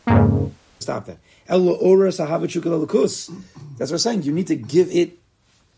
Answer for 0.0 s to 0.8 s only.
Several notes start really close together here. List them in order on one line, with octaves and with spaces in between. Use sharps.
A#3 G#2 F2 C#3